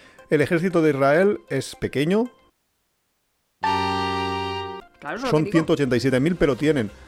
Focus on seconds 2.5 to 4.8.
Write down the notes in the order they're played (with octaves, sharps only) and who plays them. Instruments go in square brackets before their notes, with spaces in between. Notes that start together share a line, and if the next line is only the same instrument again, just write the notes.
[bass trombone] F#2 [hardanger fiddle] G4 A#5 [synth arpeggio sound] A5